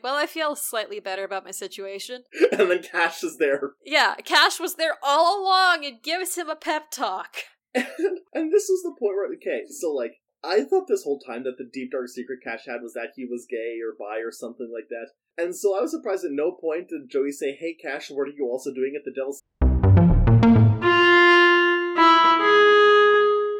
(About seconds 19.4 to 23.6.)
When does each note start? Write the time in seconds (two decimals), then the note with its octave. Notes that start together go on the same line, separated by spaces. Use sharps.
19.61 C2
19.83 G2
19.97 F3
20.10 D#1
20.27 A#2
20.43 A#3
20.56 A2
20.83 F4
21.97 E4
22.41 G#4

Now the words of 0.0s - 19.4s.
"Well, I feel slightly better about my situation." and then Cash is there. Yeah, Cash was there all along and gives him a pep talk. And, and this was the point where okay, so like I thought this whole time that the deep dark secret Cash had was that he was gay or bi or something like that. And so I was surprised at no point did Joey say, Hey Cash, what are you also doing at the Devil's